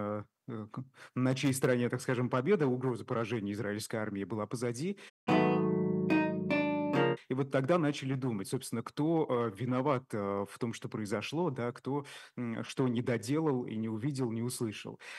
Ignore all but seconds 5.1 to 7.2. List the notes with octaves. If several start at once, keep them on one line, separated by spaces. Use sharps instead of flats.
G#2 D#3 F#3 A3 B3
D#4
D4
C#3 F3 A#3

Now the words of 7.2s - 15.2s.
И вот тогда начали думать, собственно, кто э, виноват э, в том, что произошло, да, кто что не доделал и не увидел, не услышал.